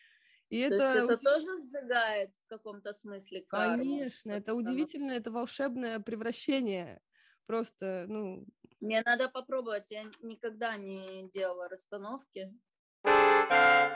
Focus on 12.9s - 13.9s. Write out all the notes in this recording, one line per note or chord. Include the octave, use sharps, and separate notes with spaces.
G3 D4 G#4 A4 C5
D3 C4 F5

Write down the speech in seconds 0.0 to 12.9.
и То это, есть это тоже сжигает в каком-то смысле карму. Конечно, это удивительно, это волшебное превращение. Просто, ну... Мне надо попробовать. Я никогда не делала расстановки.